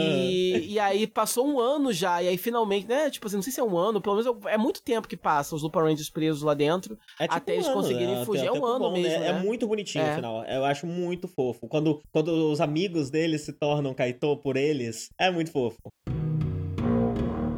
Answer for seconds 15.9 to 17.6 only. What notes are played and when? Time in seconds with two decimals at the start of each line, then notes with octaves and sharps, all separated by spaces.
16.07 B2 D#3
16.41 F#2
16.78 A#1
17.16 D#1 F4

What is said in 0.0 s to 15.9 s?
E, e aí passou um ano já, e aí finalmente, né? Tipo assim, não sei se é um ano, pelo menos é muito tempo que passa os Lupin Rangers presos lá dentro. É tipo até um eles ano, conseguirem né? fugir. É Até um ano bom, né? mesmo, É né? muito bonitinho É. final. Eu acho muito fofo. Quando, quando os amigos deles se tornam Kaito por eles, é muito fofo.